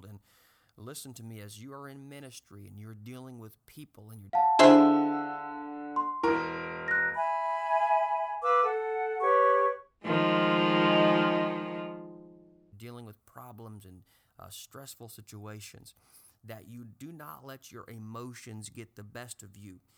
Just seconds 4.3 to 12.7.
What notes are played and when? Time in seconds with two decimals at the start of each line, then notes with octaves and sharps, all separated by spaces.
4.33 F5 F#5 A5
4.59 D3 D4 E4 G#4 C5 E5 E6 G7
5.96 C6
6.23 E1 E4 A#4
6.88 F#6 A#6
7.15 E5 G#5 B5
8.42 B4 F5 D6 E6
8.64 A4 F#5
9.22 G4 B4 C#5 C#6
10.06 D#3 F3 G#3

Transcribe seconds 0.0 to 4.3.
And listen to me as you are in ministry and you're dealing with people and you're